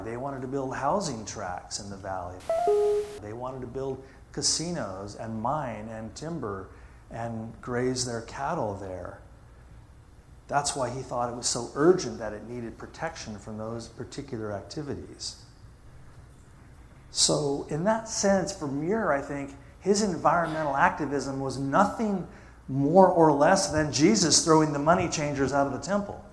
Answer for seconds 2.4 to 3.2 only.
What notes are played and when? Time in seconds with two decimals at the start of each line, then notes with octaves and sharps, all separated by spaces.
2.50 E5
2.58 F5
2.67 G#4